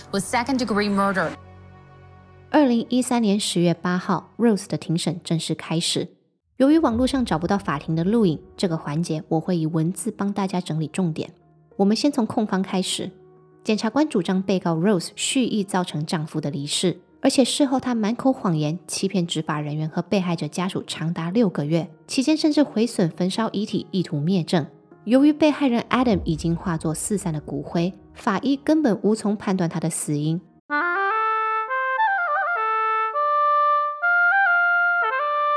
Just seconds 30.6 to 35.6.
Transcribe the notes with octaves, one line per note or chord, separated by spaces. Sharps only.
D4
F4
G4
A4
C5
A5
G5
F5
D5
G5
D5
F5
A4
D5
F5
G5
F5
A4
C5
D5